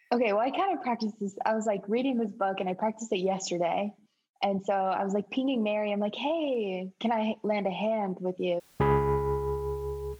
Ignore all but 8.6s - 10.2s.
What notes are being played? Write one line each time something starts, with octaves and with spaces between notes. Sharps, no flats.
C#2 G#4 B5